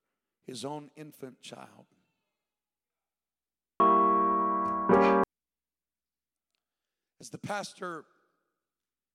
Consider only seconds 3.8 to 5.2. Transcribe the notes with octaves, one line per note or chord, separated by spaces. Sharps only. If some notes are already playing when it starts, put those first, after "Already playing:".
Already playing: G3 A#3 E4 G4 C#6
G3 A#3 C#4 G4